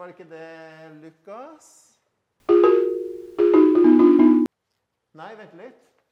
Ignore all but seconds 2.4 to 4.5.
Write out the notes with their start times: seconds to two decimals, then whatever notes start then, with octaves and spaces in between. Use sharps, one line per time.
2.49 F4 G#4
2.63 F#4 A#4
3.39 F4 G#4
3.54 D#4 F#4
3.75 F4
3.84 B3 D#4
3.99 D4 F4
4.19 B3 D#4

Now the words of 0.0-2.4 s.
Var det ikke det Lukas?